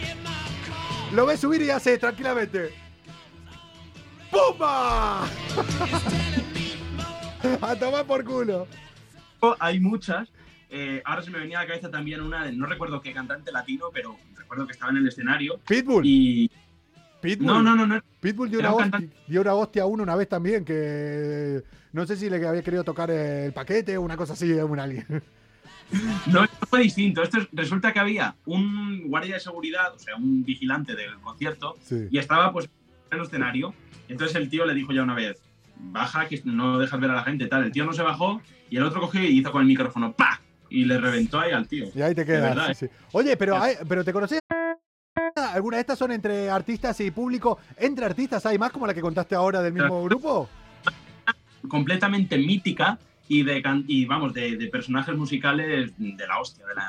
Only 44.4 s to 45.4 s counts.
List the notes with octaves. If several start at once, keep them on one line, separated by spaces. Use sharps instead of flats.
E4
E4